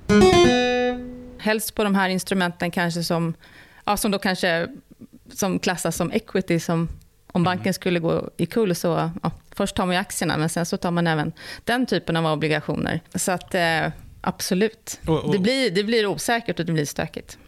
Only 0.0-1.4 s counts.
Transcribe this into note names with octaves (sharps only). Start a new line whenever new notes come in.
G#3
F#4
F4
B3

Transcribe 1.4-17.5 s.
Helst på de här instrumenten kanske som, ja, som då kanske som klassas som equity, som om mm. banken skulle gå i kull så, ja, först tar man ju aktierna, men sen så tar man även den typen av obligationer. Så att eh, absolut, och, och, det, blir, det blir osäkert och det blir stökigt.